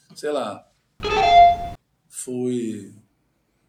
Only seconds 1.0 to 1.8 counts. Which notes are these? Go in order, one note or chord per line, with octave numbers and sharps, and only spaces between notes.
G#4
A4
G5
F5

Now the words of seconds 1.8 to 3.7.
fui